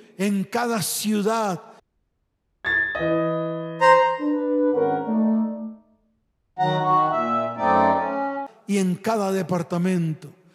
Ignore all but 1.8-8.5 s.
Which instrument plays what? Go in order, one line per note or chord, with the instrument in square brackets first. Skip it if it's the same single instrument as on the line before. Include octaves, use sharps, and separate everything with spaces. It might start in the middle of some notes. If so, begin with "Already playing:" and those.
[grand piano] G#6 A6
E3 D#5
[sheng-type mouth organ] C5 A#5
[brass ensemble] D4 B4
G#1 C#4 A#4 F#5
A3 D#4 D5
[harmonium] D#3 F#3 F#5 A#5
D#3 F#4
A#2 E5
F#2 A3 C4 D#4 D5
C#4